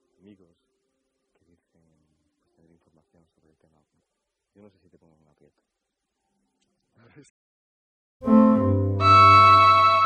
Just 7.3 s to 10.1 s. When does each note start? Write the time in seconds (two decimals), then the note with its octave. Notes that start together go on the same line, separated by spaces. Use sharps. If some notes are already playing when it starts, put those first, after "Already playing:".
8.24 A3 C4
8.61 G2
9.02 E5 C#6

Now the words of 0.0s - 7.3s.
amigos que dicen tener información sobre el tema. Yo no sé si te pongo un aprieto. Es